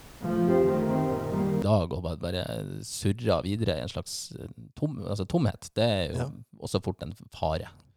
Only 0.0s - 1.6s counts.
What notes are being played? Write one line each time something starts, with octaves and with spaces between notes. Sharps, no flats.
F3 A3
C4 G4 C5
D#3 A3
C4 G4 C5
A#2 D#3
G3 A#3